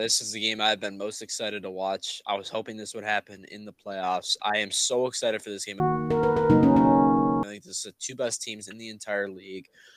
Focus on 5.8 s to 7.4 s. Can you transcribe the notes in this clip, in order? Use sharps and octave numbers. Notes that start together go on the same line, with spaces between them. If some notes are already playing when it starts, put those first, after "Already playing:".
Already playing: D#3 A#3 F#4
A#4
B4
A#4
C#3 F#3 A#3 D#4
C#4
C#4